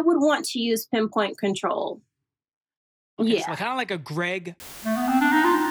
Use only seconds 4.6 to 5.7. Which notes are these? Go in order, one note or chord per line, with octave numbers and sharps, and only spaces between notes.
A3
B3
C4
D4
D#4
F4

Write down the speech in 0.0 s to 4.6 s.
would want to use pinpoint control. Okay, yeah. so kind of like a Greg